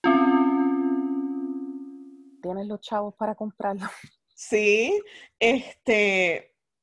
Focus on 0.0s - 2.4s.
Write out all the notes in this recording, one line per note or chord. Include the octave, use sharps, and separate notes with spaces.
C4 C#4 F4